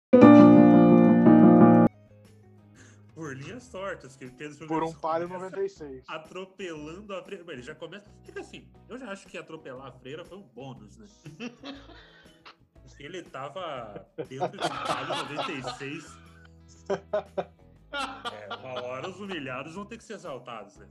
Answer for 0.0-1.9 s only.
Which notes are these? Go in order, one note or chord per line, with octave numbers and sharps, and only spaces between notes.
B3
A#2 D4
F3
A#2
F3
A#2
F3
A#2 D#4
F3
A#2